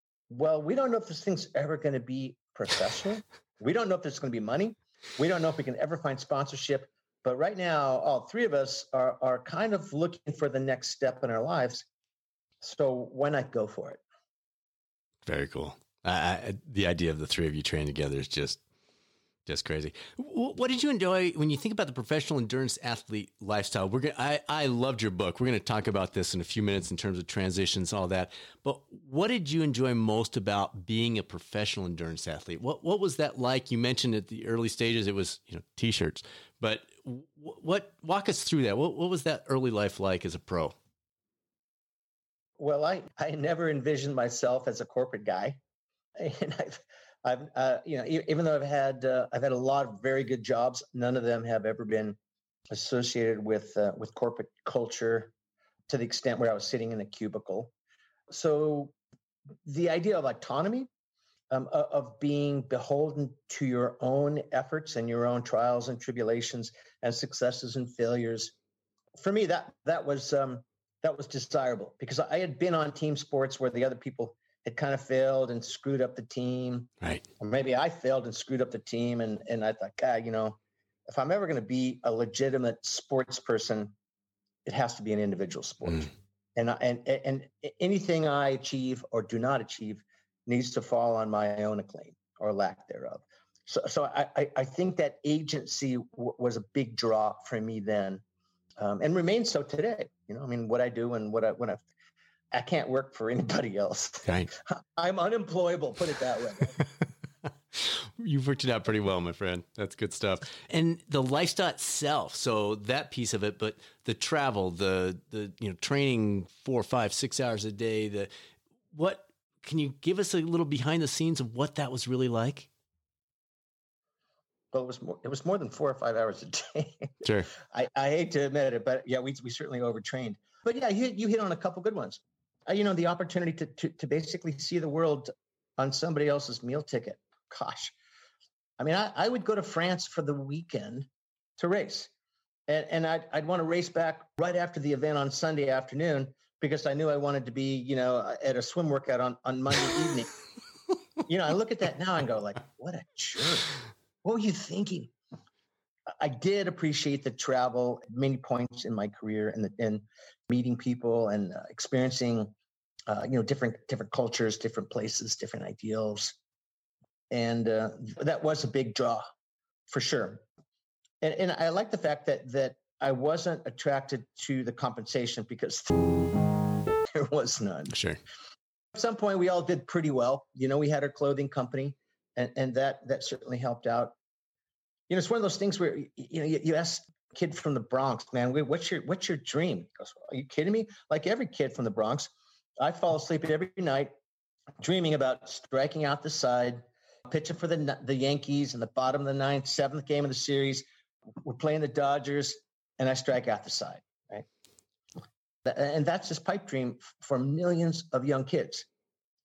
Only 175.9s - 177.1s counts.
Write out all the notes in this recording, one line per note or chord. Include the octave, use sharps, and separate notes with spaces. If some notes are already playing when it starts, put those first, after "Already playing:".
Already playing: F2 C3 E3 G#4
G#2 D#3
A4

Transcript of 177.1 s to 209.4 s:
there was none. Sure. At some point, we all did pretty well. You know, we had our clothing company, and, and that that certainly helped out. You know, it's one of those things where you know you, you ask kid from the Bronx, man, what's your what's your dream? He goes, Are you kidding me? Like every kid from the Bronx, I fall asleep every night dreaming about striking out the side, pitching for the the Yankees in the bottom of the ninth, seventh game of the series. We're playing the Dodgers, and I strike out the side. Right, and that's this pipe dream for millions of young kids.